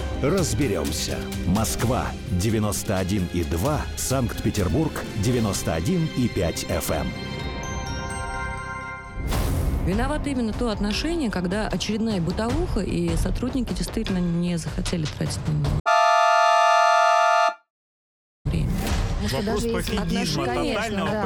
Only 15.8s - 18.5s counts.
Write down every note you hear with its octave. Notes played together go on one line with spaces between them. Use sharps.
E5 F5 A5 D6 D#6 F6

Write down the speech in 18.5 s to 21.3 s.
время. Вопрос пофигизма, тотального да.